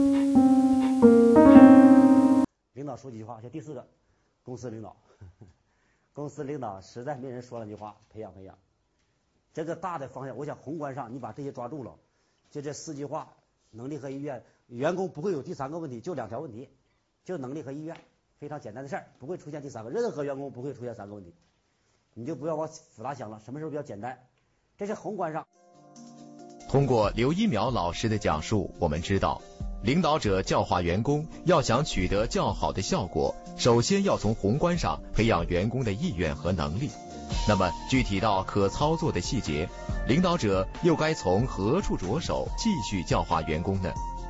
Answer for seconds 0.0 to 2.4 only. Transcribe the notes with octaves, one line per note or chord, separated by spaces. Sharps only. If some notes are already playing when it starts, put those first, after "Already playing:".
Already playing: C#4
C4
A#3
D#4
C#4
C4
C#4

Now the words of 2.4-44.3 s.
领导说几句话。像第四个，公司领导，公司领导实在没人说两句话，培养培养。这个大的方向，我想宏观上你把这些抓住了，就这四句话，能力和意愿，员工不会有第三个问题，就两条问题，就能力和意愿，非常简单的事儿，不会出现第三个，任何员工不会出现三个问题，你就不要往复杂想了，什么时候比较简单？这是宏观上。通过刘一苗老师的讲述，我们知道，领导者教化员工要想取得较好的效果，首先要从宏观上培养员工的意愿和能力。那么，具体到可操作的细节，领导者又该从何处着手继续教化员工呢？